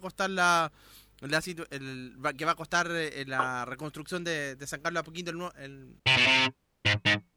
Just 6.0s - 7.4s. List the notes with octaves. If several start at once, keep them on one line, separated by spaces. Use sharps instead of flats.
C3
B2
C3
G#2
G#2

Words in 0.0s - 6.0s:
a costar la, el- que va a costar eh, la reconstrucción de, San Carlos a poquito, el el-